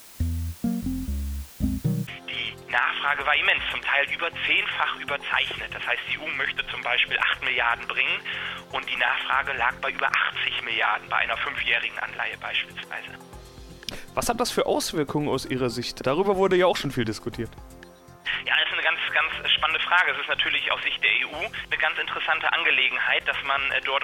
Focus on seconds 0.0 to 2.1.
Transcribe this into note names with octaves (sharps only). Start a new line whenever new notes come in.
E2
F#3 A#3
F1 C4
C#2
A#1 E2 G#3 C4
B2 D#3 F#3 G3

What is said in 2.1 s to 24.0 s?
die Nachfrage war immens, zum Teil über zehnfach überzeichnet. Das heißt, die EU möchte zum Beispiel 8 Milliarden bringen und die Nachfrage lag bei über 80 Milliarden bei einer fünfjährigen Anleihe beispielsweise. Was hat das für Auswirkungen aus Ihrer Sicht? Darüber wurde ja auch schon viel diskutiert. Ja, das ist eine ganz, ganz spannende Frage. Es ist natürlich aus Sicht der EU eine ganz interessante Angelegenheit, dass man äh, dort